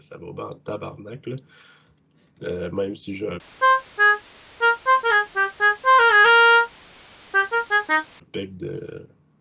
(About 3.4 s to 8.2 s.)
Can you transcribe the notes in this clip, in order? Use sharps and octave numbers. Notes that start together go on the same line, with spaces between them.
C5
G#4
A#4
C5
A#4
G#4
G4
G#4
C5
A#4
G#4
A#4
G4
A#4
G#4
D#4